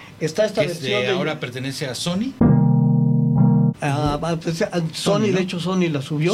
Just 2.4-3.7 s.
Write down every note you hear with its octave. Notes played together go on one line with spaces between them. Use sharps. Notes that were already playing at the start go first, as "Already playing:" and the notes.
C3 D#3 G3 A#3
C3 D#3 G3 A#3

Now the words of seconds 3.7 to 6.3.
Ah, va, pues, ah, Sony, Sony, ¿no? de hecho Sony la subió.